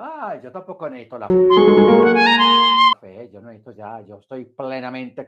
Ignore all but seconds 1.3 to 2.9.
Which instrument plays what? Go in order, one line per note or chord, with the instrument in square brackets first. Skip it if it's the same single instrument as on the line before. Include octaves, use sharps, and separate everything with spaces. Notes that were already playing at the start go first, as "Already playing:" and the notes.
Already playing: [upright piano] F#3 F#4
[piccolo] C6
[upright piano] G#3 G#4 [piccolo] C#6
[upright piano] G#3 G#4
G#3 G#4
A#3 A#4
[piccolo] F#5
G#5
A#5
C6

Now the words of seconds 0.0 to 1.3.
ah, yo tampoco necesito la